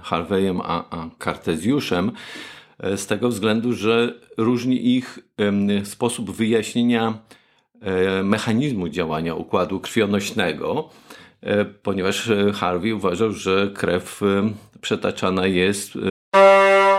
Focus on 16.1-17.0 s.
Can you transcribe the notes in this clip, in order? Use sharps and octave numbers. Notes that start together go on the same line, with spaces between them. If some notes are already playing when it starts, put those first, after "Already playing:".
G3